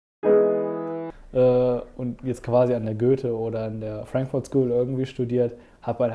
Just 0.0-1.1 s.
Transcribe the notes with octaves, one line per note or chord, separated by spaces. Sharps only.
E3 G#3 B3 D#4 G#4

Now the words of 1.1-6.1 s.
und jetzt quasi an der Goethe oder an der Frankfurt School irgendwie studiert, hat man